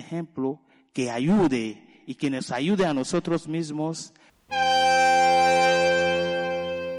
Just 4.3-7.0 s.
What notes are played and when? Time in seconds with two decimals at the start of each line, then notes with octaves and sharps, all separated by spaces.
4.53 F2 C5 G5